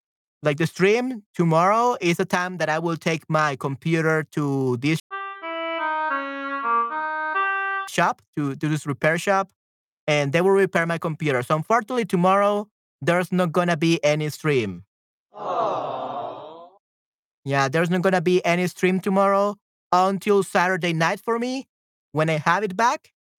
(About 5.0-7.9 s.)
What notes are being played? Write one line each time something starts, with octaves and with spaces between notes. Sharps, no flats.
G4
E4
D#4
C#4
A#3
D#4
G4